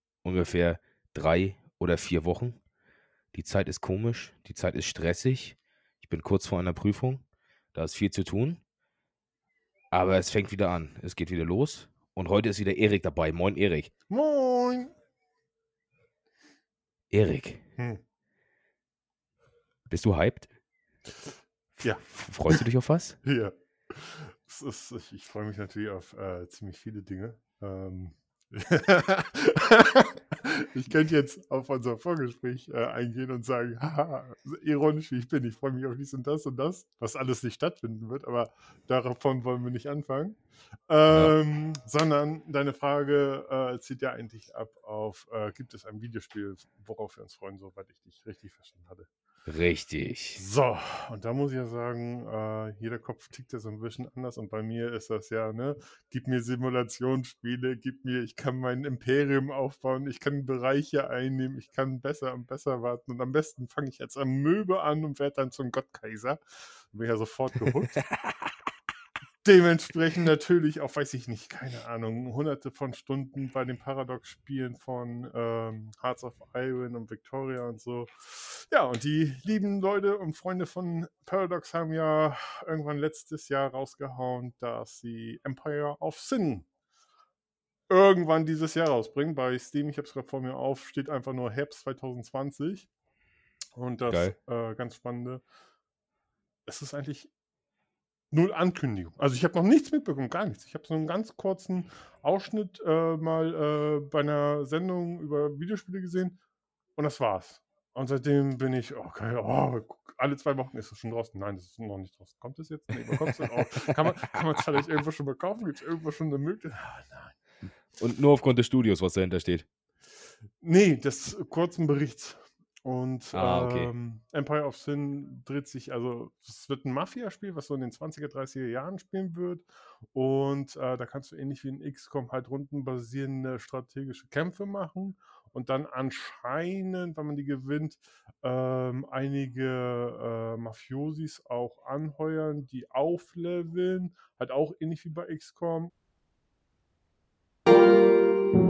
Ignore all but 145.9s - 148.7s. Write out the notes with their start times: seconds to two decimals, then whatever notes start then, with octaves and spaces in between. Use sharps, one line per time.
147.66 G3 A#3 F4 G4 A#4
148.53 F2 A2 F#3